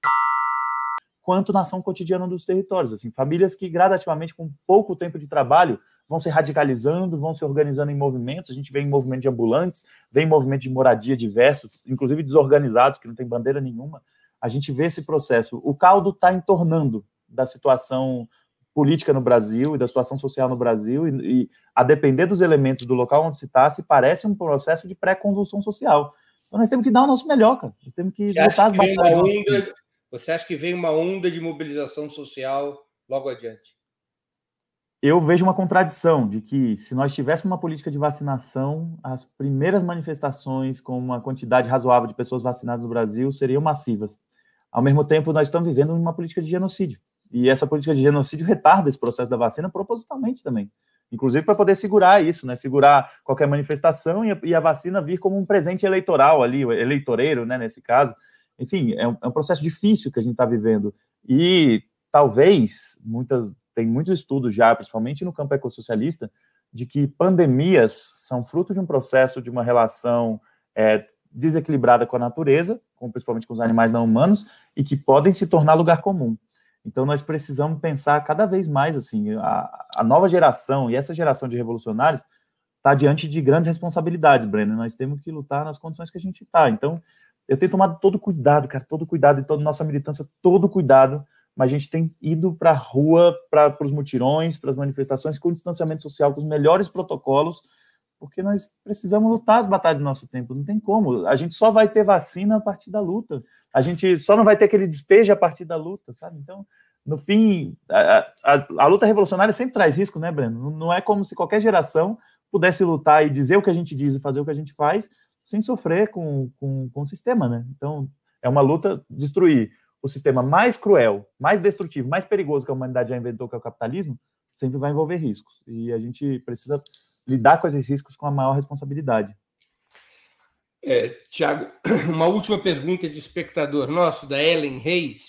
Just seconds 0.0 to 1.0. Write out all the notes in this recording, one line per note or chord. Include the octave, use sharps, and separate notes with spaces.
A#5 C6 D6 E6 F6 B6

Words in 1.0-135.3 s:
quanto na ação cotidiana dos territórios. Assim, famílias que gradativamente, com pouco tempo de trabalho, vão se radicalizando, vão se organizando em movimentos. A gente vê em movimento de ambulantes, vê em movimento de moradia diversos, inclusive desorganizados, que não tem bandeira nenhuma. A gente vê esse processo. O caldo está entornando da situação política no Brasil e da situação social no Brasil, e, e, a depender dos elementos do local onde se está, se parece um processo de pré-convulsão social. Então nós temos que dar o nosso melhor, cara. Nós temos que Você lutar as batalhas. Você acha que vem uma onda de mobilização social logo adiante? Eu vejo uma contradição de que, se nós tivéssemos uma política de vacinação, as primeiras manifestações com uma quantidade razoável de pessoas vacinadas no Brasil seriam massivas. Ao mesmo tempo, nós estamos vivendo uma política de genocídio. E essa política de genocídio retarda esse processo da vacina propositalmente também. Inclusive para poder segurar isso, né? Segurar qualquer manifestação e a, e a, vacina vir como um presente eleitoral ali, eleitoreiro, né? Nesse caso. Enfim, é um, é um processo difícil que a gente está vivendo. E talvez, muitas, tem muitos estudos já, principalmente no campo ecossocialista, de que pandemias são fruto de um processo de uma relação é, desequilibrada com a natureza, com, principalmente com os animais não humanos, e que podem se tornar lugar comum. Então nós precisamos pensar cada vez mais assim, a, a nova geração e essa geração de revolucionários está diante de grandes responsabilidades, Breno. Nós temos que lutar nas condições que a gente está. Então eu tenho tomado todo cuidado, cara, todo cuidado, e toda nossa militância, todo cuidado, mas a gente tem ido para a rua, para os mutirões, para as manifestações, com distanciamento social, com os melhores protocolos, porque nós precisamos lutar as batalhas do nosso tempo, não tem como. A gente só vai ter vacina a partir da luta, a gente só não vai ter aquele despejo a partir da luta, sabe? Então, no fim, a, a, a luta revolucionária sempre traz risco, né, Breno? Não é como se qualquer geração pudesse lutar e dizer o que a gente diz e fazer o que a gente faz, sem sofrer com, com, com o sistema, né? Então, é uma luta destruir o sistema mais cruel, mais destrutivo, mais perigoso que a humanidade já inventou, que é o capitalismo, sempre vai envolver riscos. E a gente precisa lidar com esses riscos com a maior responsabilidade. É, Tiago, uma última pergunta de espectador nosso, da Ellen Reis.